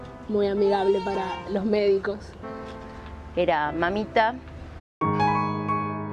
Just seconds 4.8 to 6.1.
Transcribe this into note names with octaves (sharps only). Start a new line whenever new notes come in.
G#2 D#3 C#6
G#5
B5
C#6
C#6